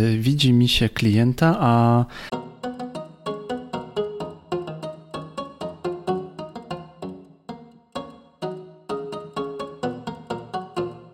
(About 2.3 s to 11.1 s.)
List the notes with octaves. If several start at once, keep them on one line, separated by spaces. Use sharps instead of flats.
B2 A#3 A#4
B3 B4
B3
D#4 D#5
G#3 C#4 C#5
B3 B4
B2 A#3 A#4
G#3 G#4
F2 D#4
F3 F4
D#3
D#4 D#5
D#3 C#4 C#5
C#4 C#5
F2 D#4 D#5
F3 F4
F#2 F#3 F#4
D#4
A#3
F3 F4
F#2
A#3
A#3 C#4 C#5
F#3 D#4 D#5
C#3 D#4 D#5
D#4 D#5
C#3 C#4 C#5
C#4 C#5
A#2 B3 B4
A#3 A#4
A#2 A#3 A#4
F#3 F#4
A#2 F3 F4